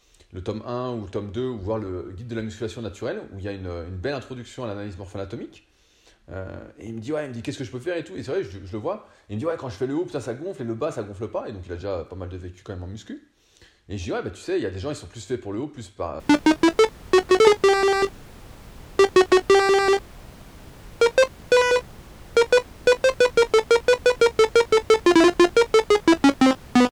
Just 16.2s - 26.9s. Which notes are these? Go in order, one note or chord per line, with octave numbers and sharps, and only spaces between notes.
D4
D#4
E4
A4
F#4
F#4
A4
G#4
G4
G4
F#4
F#4
G4
A#4
C5
B4
A#4
B4
B4
C5
B4
A#4
A4
A#4
B4
B4
A#4
A4
A#4
A4
A4
F4
E4
F4
F4
A#4
A4
G#4
E4
C#4
C4
B3